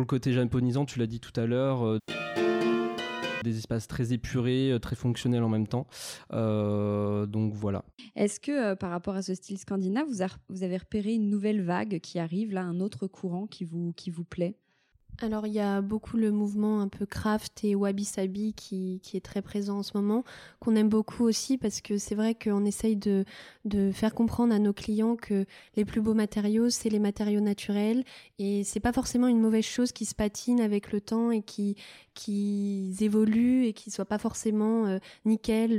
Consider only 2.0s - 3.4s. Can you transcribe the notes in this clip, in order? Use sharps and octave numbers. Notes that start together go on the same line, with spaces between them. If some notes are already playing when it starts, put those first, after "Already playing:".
D5 D#5 F5
A3 F4 A4
A#3 F4
B4 D#5 B5
B4 C5